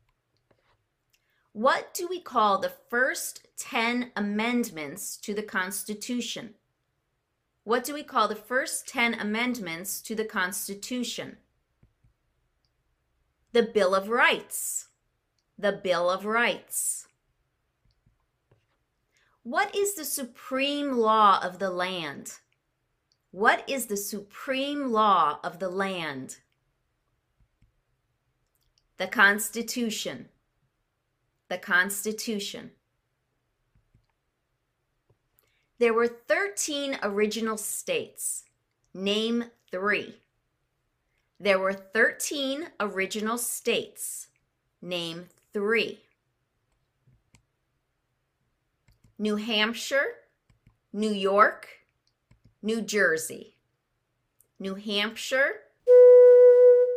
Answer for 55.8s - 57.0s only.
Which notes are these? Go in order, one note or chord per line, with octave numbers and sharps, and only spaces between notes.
B4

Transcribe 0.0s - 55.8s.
What do we call the first 10 amendments to the Constitution? What do we call the first 10 amendments to the Constitution? The Bill of Rights. The Bill of Rights. What is the supreme law of the land? What is the supreme law of the land? The Constitution. The Constitution. There were 13 original states. Name three. There were 13 original states. Name three. New Hampshire, New York, New Jersey. New Hampshire,